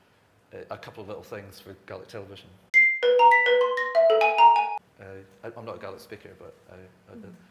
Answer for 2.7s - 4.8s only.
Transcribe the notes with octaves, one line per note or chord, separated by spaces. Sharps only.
C7
B4
A#5
B6
B4
C6
A#6
E5
A4
G#5
A#5
G#5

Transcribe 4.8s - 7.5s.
Uh, I, I'm not a Gaelic speaker, but I, I did.